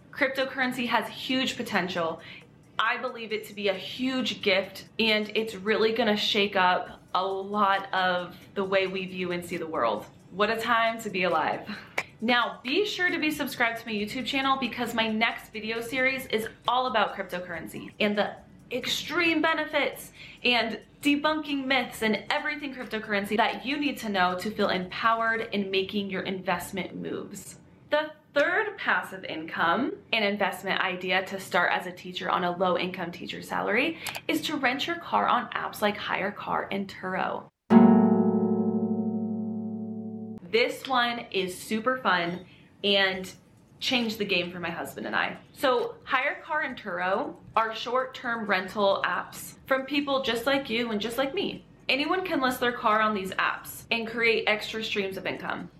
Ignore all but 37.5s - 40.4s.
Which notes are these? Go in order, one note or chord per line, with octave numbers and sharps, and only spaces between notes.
A2 F#3 G#3 A#3